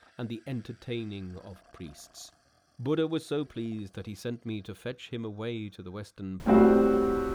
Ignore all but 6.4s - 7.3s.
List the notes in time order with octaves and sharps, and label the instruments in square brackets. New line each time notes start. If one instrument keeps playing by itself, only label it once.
[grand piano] A2 G3 C4 F#4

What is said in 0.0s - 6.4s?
and the entertaining of priests. Buddha was so pleased that he sent me to fetch him away to the western